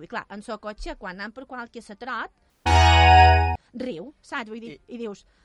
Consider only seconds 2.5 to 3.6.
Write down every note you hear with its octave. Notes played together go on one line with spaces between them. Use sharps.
E2 F#5 G#5 A#5 D#7